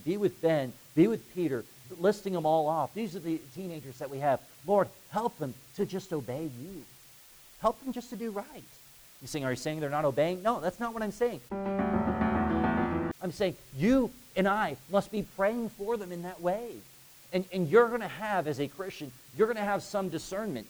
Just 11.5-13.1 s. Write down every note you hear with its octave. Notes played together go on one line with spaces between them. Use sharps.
G3
G3
D2
E1
E1
D2
E2
E3
E2
F2
E3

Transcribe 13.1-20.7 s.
I'm saying you and I must be praying for them in that way. And, and you're going to have, as a Christian, you're going to have some discernment